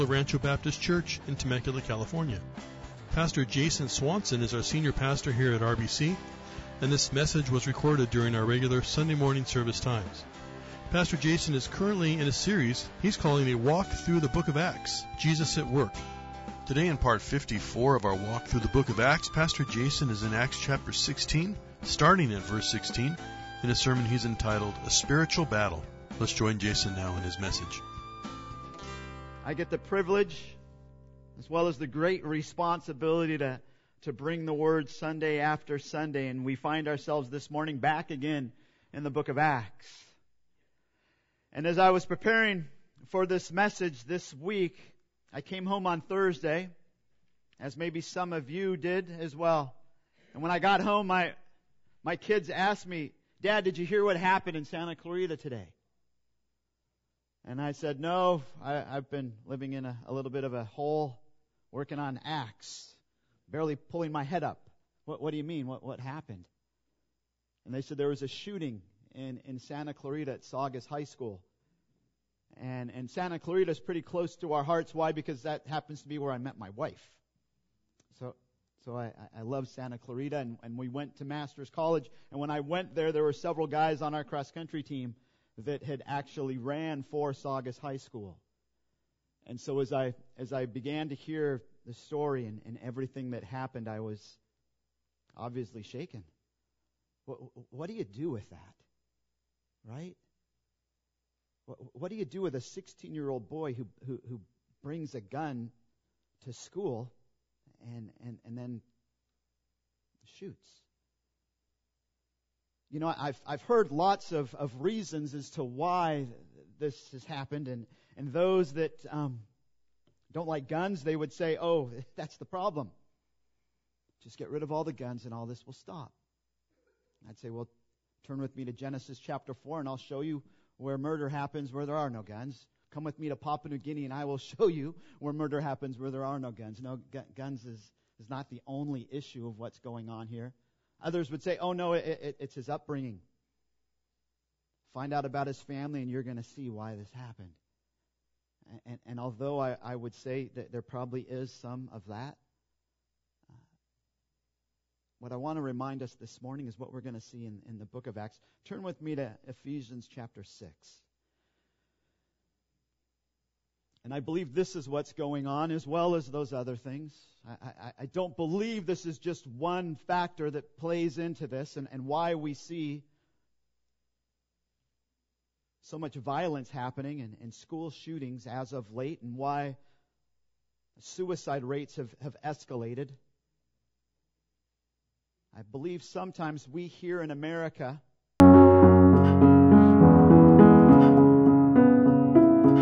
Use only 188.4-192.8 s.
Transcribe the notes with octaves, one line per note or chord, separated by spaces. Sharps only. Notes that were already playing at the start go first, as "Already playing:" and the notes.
Already playing: F#2 F#3 C#4
F#3
F#2
C#3
C#3
G#3
E2 B3
E3
G#3
C#3
C#3
C#3
B3
C#3
E4
C#3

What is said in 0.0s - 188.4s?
of Rancho Baptist Church in Temecula, California. Pastor Jason Swanson is our senior pastor here at RBC, and this message was recorded during our regular Sunday morning service times. Pastor Jason is currently in a series he's calling a walk through the book of Acts, Jesus at Work. Today in part 54 of our walk through the book of Acts, Pastor Jason is in Acts chapter 16, starting at verse 16, in a sermon he's entitled A Spiritual Battle. Let's join Jason now in his message. I get the privilege as well as the great responsibility to, to bring the word Sunday after Sunday, and we find ourselves this morning back again in the book of Acts. And as I was preparing for this message this week, I came home on Thursday, as maybe some of you did as well. And when I got home, my, my kids asked me, Dad, did you hear what happened in Santa Clarita today? And I said, no, I, have been living in a, a, little bit of a hole, working on Acts, barely pulling my head up. What, what do you mean? What, what happened? And they said there was a shooting in, in Santa Clarita at Saugus High School. And, and Santa Clarita is pretty close to our hearts. Why? Because that happens to be where I met my wife. So, so I, I love Santa Clarita and, and we went to Masters College. And when I went there, there were several guys on our cross country team that had actually ran for Saugus High School. And so as I, as I began to hear the story and, and everything that happened, I was obviously shaken. What, what do you do with that? Right? What, what do you do with a 16 year old boy who, who, who brings a gun to school and, and, and then shoots? You know, I've, I've heard lots of, of reasons as to why this has happened, and, and those that um, don't like guns, they would say, oh, that's the problem. Just get rid of all the guns and all this will stop. I'd say, well, Turn with me to Genesis chapter 4 and I'll show you where murder happens where there are no guns. Come with me to Papua New Guinea and I will show you where murder happens where there are no guns. No, guns is, is not the only issue of what's going on here. Others would say, oh no, it, it, it's his upbringing. Find out about his family and you're going to see why this happened. And, and, and although I, I would say that there probably is some of that, uh, what I want to remind us this morning is what we're going to see in, in the book of Acts. Turn with me to Ephesians chapter 6. And I believe this is what's going on as well as those other things. I, I, I don't believe this is just one factor that plays into this and, and why we see so much violence happening and, and school shootings as of late and why suicide rates have, have escalated. I believe sometimes we here in America,